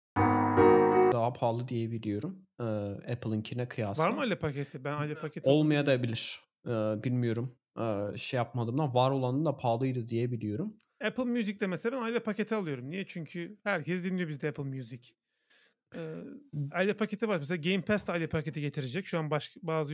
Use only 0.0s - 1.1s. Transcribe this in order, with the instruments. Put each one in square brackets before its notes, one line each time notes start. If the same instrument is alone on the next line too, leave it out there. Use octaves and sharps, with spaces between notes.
[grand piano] G#1 G#2 D#3 B3
G#1 G#2 D#3 F#4 A#4
F#4